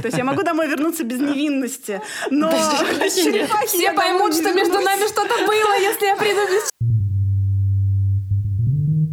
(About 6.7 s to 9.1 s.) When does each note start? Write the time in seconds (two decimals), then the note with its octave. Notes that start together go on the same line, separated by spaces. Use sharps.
6.81 A#2
6.90 A2
7.00 G2
8.31 G2
8.44 G2
8.59 A#2
8.67 C3
8.72 D3
8.87 D#3